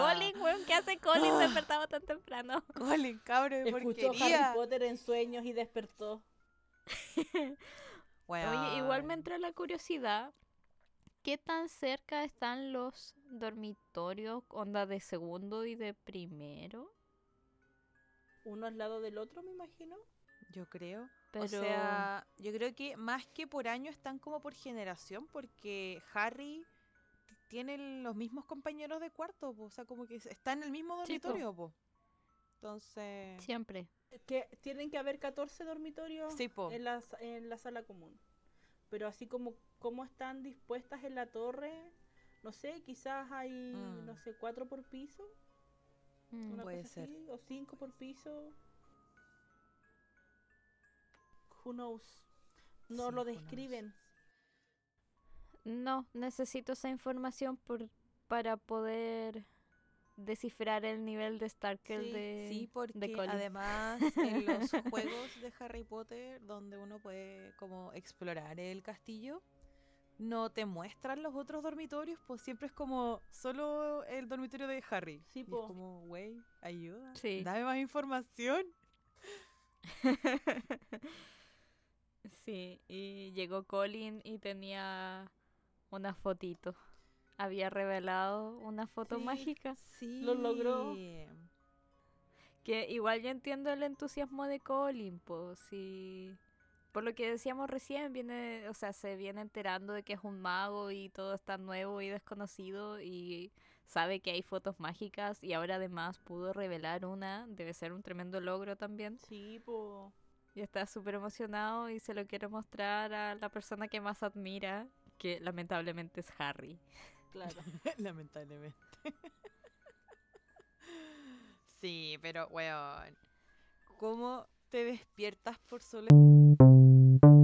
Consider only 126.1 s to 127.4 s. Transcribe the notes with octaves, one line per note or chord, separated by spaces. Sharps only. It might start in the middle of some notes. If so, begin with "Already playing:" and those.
Already playing: D3
C3
D3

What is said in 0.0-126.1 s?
Colin, weón. ¿Qué hace Colin despertado tan temprano? Colin, cabro de Escuchó porquería. Harry Potter en sueños y despertó. Oye, igual me entra la curiosidad. ¿Qué tan cerca están los dormitorios, onda de segundo y de primero? Uno al lado del otro, me imagino. Yo creo. Pero O sea, yo creo que más que por año están como por generación, porque Harry tiene los mismos compañeros de cuarto, po, o sea, como que está en el mismo Sí, po. dormitorio, po. Entonces, siempre. Que tienen que haber 14 dormitorios Sí, en, la, en la sala común. Pero así como cómo están dispuestas en la torre, no sé, quizás hay, Mm. no sé, cuatro por piso. Mm. Una Puede cosa ser. así, o cinco por piso. Who knows? No Sí, lo describen. No, necesito esa información por, para poder descifrar el nivel de Starkel Sí, de, sí, de porque Colin. además en los juegos de Harry Potter, donde uno puede como explorar el castillo, no te muestran los otros dormitorios, pues siempre es como solo el dormitorio de Harry. Sí, Y es como, güey, ayuda. Sí. Dame más información. Sí, y llegó Colin y tenía una fotito. Había revelado una foto Sí. mágica. Sí. Lo logró. Que igual yo entiendo el entusiasmo de Colin, pues sí. Por lo que decíamos recién, viene, o sea, se viene enterando de que es un mago y todo está nuevo y desconocido y sabe que hay fotos mágicas y ahora además pudo revelar una, debe ser un tremendo logro también. Sí, po. Y está súper emocionado y se lo quiere mostrar a la persona que más admira, que lamentablemente es Harry. Claro. Lamentablemente. sí, pero, weón. ¿Cómo te despiertas por solo